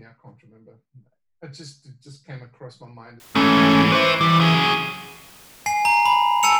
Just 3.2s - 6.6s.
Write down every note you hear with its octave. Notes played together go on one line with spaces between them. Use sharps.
G#2 E3 A3 C#4
B4 C5 E5 C#6 D6
E3 G3
F#3 G#4
G#5 C7
A#5
B5
G#5 A5 E6 C#7 F7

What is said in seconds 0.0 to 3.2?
I can't remember. It just it just came across my mind.